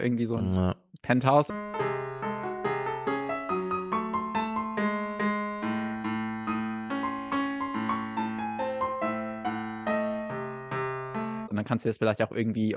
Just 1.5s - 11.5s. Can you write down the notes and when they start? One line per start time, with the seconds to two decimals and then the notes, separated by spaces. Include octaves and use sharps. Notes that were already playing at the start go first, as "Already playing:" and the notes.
Already playing: G#3
1.74 A4
1.79 C3 G#4
2.22 G#3 A4
2.43 F#4
2.64 C3 G#4
2.86 A4
3.07 C#4 G#4
3.29 E5
3.49 F#3 D#6
3.71 D#6
3.92 A3 C#6
4.14 C6
4.35 A3 A5
4.56 C6
4.77 G#3
5.20 G#3
5.62 A2
6.04 A2
6.47 A2 D#6
6.90 C#4
7.03 C6
7.32 C#4 C#6
7.61 C6
7.74 A2
7.89 C#6
8.17 A2 A5
8.39 G#5
8.59 C4 A5
8.81 C6
9.02 A2 E5
9.45 A2 F#5
9.87 A3 D#5
10.30 C3
10.71 C3
11.15 A3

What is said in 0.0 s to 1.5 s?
irgendwie so ein ja. Penthouse